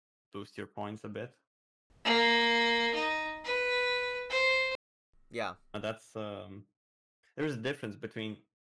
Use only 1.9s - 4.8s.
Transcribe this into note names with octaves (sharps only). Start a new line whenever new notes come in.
A#3
D#4
B4
C5